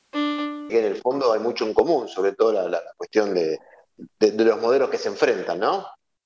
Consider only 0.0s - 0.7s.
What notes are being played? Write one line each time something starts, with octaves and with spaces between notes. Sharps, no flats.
D4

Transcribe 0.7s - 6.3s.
que en el fondo hay mucho en común, sobre todo la, cuestión de, los modelos que se enfrentan, ¿no?